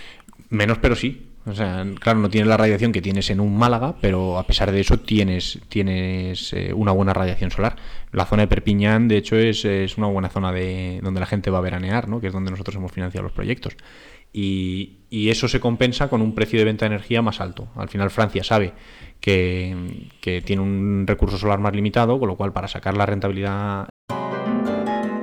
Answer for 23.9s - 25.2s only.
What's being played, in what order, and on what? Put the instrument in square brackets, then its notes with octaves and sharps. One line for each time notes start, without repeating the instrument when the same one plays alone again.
[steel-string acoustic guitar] C3 F#3 G#3 [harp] B5 C6
[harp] G4 B4 C5
A3 B3
[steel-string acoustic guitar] F#2 D3 F5
[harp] E4 F4 D#5 [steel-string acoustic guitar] G#5
[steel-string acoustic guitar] G#3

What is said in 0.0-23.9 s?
menos, pero sí. O sea, claro, no tienes la radiación que tienes en un Málaga, pero a pesar de eso tienes, tienes eh, una buena radiación solar. La zona de Perpiñán, de hecho, es, es una buena zona de donde la gente va a veranear, ¿no? que es donde nosotros hemos financiado los proyectos. Y, y eso se compensa con un precio de venta de energía más alto. Al final Francia sabe que, que tiene un recurso solar más limitado, con lo cual para sacar la rentabilidad